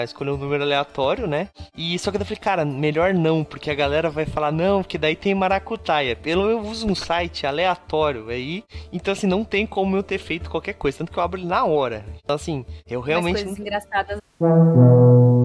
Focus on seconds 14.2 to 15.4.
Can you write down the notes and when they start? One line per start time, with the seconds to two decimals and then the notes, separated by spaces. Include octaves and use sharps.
14.40 E3
14.74 B2